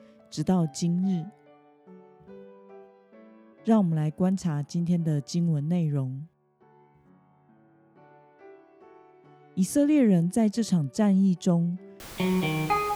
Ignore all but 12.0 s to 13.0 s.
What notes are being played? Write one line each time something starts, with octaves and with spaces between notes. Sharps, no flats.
F#3
D#3
G#4